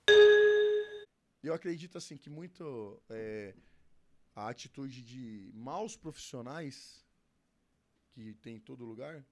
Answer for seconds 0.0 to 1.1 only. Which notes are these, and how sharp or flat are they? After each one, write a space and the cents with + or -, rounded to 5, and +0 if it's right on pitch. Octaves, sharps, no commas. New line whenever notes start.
G#4 +15